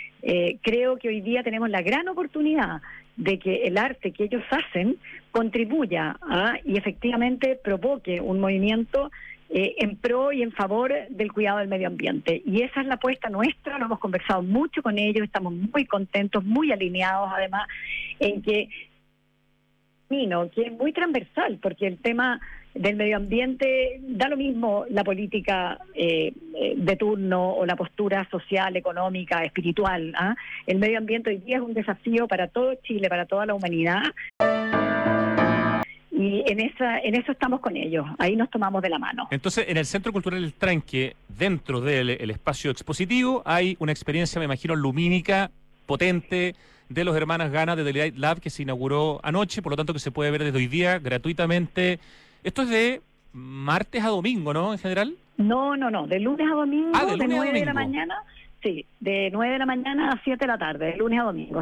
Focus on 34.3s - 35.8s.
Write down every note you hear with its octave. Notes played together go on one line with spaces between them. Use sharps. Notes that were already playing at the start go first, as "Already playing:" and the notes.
A3 D5 E5
G#1
A2
A#1